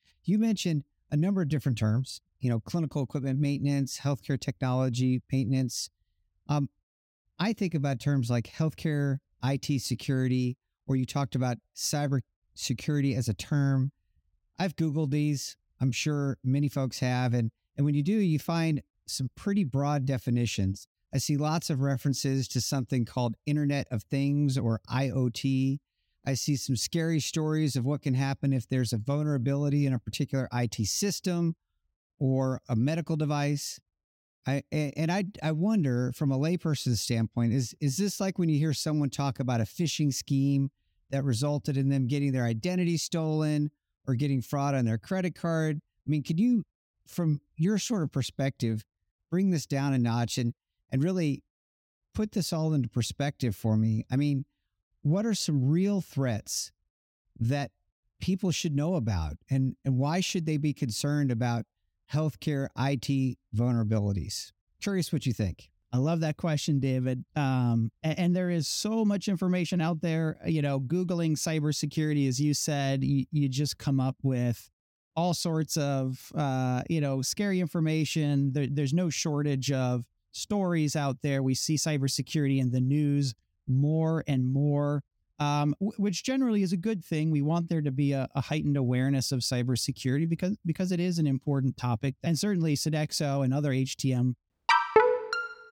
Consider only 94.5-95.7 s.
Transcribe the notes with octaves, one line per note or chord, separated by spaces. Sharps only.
A#5 B5 D6 E6 G6
A4 B4
F6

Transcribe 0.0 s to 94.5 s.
You mentioned a number of different terms, you know, clinical equipment maintenance, healthcare technology maintenance. Um, I think about terms like healthcare IT security, or you talked about cyber security as a term. I've Googled these. I'm sure many folks have. And, and when you do, you find some pretty broad definitions. I see lots of references to something called Internet of Things or IoT. I see some scary stories of what can happen if there's a vulnerability in a particular IT system or a medical device. I, and I, I wonder from a layperson's standpoint, is, is this like when you hear someone talk about a phishing scheme that resulted in them getting their identity stolen or getting fraud on their credit card. I mean, could you, from your sort of perspective, bring this down a notch and and really put this all into perspective for me? I mean, what are some real threats that people should know about, and and why should they be concerned about healthcare IT vulnerabilities? Curious what you think. I love that question, David. Um, and, and, there is so much information out there. You know, Googling cybersecurity, as you said, you, you just come up with all sorts of, uh, you know, scary information. There, there's no shortage of stories out there. We see cybersecurity in the news more and more, um, which generally is a good thing. We want there to be a, a, heightened awareness of cybersecurity because because it is an important topic, and certainly Sodexo and other HTM